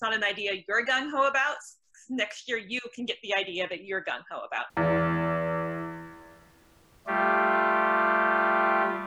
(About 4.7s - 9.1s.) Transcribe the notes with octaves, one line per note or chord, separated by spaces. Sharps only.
E2
G3 A3 F4 G4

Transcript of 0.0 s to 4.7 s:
not an idea you're gung ho about. Next year you can get the idea that you're gung ho about.